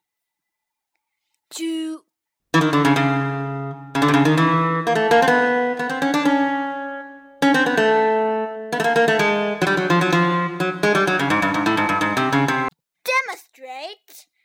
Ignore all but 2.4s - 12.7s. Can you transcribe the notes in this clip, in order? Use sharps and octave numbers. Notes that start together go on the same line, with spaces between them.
E3
D#3
D3
C#3
C#3
C#3
D3
C3
C#3
D#3
E3
A#3
A3
A#3
C4
B3
B3
C4
C#4
D4
C#4
C#4
C4
B3
A3
B3
A3
A#3
A#3
A3
G#3
F#3
G3
F#3
F3
F#3
F3
F#3
G#3
G3
F#3
C#3
G#2
G2
G#2
A2
G#2
G2
G#2
C3
C#3
C3